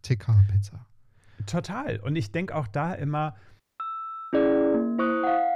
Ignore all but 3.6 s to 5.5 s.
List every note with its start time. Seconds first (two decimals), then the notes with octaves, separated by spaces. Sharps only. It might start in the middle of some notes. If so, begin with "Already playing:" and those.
3.80 E6
4.33 C#4 E4 G#4 D5
4.74 A#3
4.99 E4 C5 C#6 D#6 F#6
5.24 F5 F#5